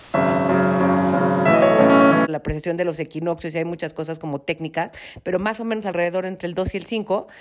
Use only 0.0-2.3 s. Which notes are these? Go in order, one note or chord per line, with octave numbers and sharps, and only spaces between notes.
G#1 F#2 C#3 E5
G#1 F#2 C#3
G#1 F#2 C#3
G#1 F#2 C#3
B1 A2 E3 E5
D#5
C#5
A4
B1 A2 E3 C#4
C#4
C#4
A2 E3 C#4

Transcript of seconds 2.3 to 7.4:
la precesión de los equinoccios y hay muchas cosas como técnicas, pero más o menos alrededor entre el 2 y el 5,